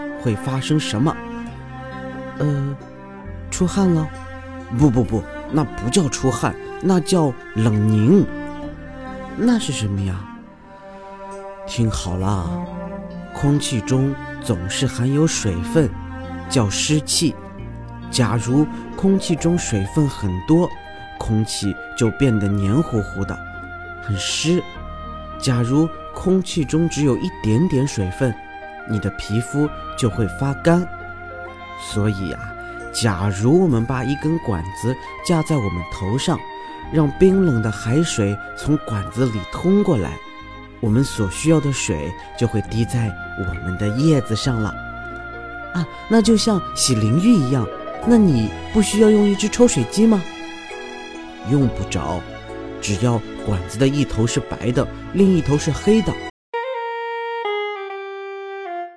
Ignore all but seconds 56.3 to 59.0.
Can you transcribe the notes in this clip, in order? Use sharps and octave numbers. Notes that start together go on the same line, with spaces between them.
A#4
C5
A#4
G#4
G4
G4
F4